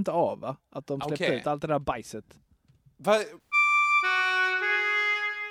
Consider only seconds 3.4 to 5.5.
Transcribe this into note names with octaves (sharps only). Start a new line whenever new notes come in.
D6
F#4
G#4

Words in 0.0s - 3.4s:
inte av va? Att de släppte Okej. ut allt det där bajset. Var,